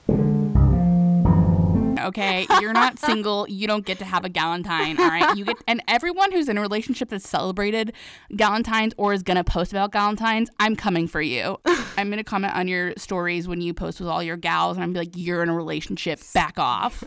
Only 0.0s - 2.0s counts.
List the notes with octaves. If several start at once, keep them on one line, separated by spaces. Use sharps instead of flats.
D3 E3 G#3
C2 G2
F3 A#3
D1 F#2 E3 F3
A3 C4